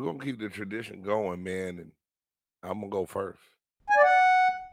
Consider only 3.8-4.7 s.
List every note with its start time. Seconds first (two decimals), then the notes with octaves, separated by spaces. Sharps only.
3.90 G#5
3.97 D5
4.03 F#5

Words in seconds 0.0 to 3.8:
gonna keep the tradition going, man. And I'm gonna go first.